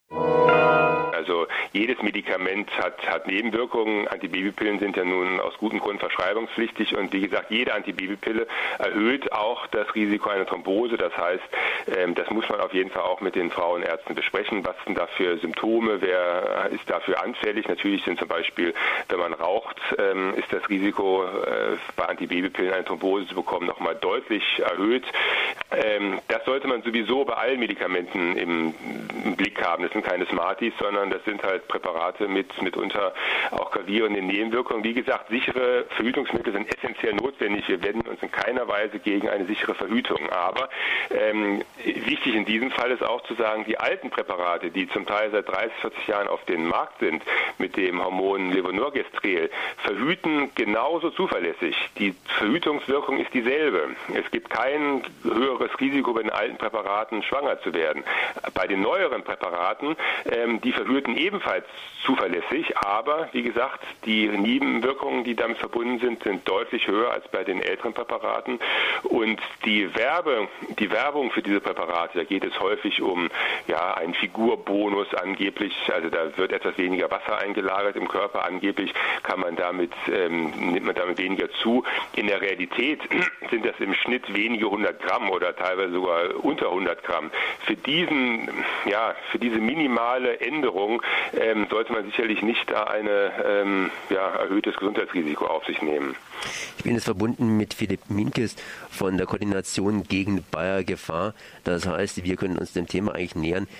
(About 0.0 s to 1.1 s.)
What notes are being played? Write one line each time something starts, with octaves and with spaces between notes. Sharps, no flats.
E2 D#3 B4
D#5 F5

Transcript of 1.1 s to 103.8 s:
Also jedes Medikament hat, hat Nebenwirkungen. Antibabypillen sind ja nun aus gutem Grund verschreibungspflichtig und wie gesagt, jede Antibabypille erhöht auch das Risiko einer Thrombose. Das heißt, ähm, das muss man auf jeden Fall auch mit den Frauenärzten besprechen. Was sind da für Symptome? Wer ist dafür anfällig? Natürlich sind zum Beispiel, wenn man raucht, ähm, ist das Risiko äh, bei Antibabypillen eine Thrombose zu bekommen nochmal deutlich erhöht. Ähm, das sollte man sowieso bei allen Medikamenten im, im Blick haben. Das sind keine Smarties, sondern das sind halt Präparate mit mitunter auch gravierenden Nebenwirkungen. Wie gesagt, sichere Verhütungsmittel sind essentiell notwendig. Wir wenden uns in keiner Weise gegen eine sichere Verhütung. Aber ähm, wichtig in diesem Fall ist auch zu sagen, die alten Präparate, die zum Teil seit 30, 40 Jahren auf dem Markt sind, mit dem Hormon Levonorgestrel, verhüten genauso zuverlässig. Die Verhütungswirkung ist dieselbe. Es gibt kein höheres Risiko bei den alten Präparaten schwanger zu werden. Bei den neueren Präparaten, ähm, die verhüten ebenfalls zuverlässig, aber wie gesagt, die Nebenwirkungen, die damit verbunden sind, sind deutlich höher als bei den älteren Präparaten. Und die Werbe, die Werbung für diese Präparate, da geht es häufig um ja, einen Figurbonus angeblich, also da wird etwas weniger Wasser eingelagert im Körper, angeblich kann man damit, ähm, nimmt man damit weniger zu. In der Realität sind das im Schnitt wenige hundert Gramm oder teilweise sogar unter 100 Gramm. Für diesen, ja, für diese minimale Änderung ähm, sollte man sicherlich nicht da ein ähm, ja, erhöhtes Gesundheitsrisiko auf sich nehmen. Ich bin jetzt verbunden mit Philipp Minkes von der Koordination gegen Bayer Gefahr. Das heißt, wir können uns dem Thema eigentlich nähern.